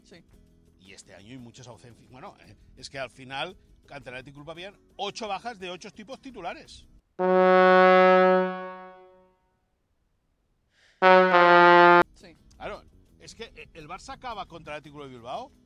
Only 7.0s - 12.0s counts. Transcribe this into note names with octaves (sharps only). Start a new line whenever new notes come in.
F#3
F#3
F3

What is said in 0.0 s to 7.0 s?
Sí. Y este año hay muchas ausencias. Bueno, eh, es que al final, ante el Atlético Club habían ocho bajas de ocho tipos titulares.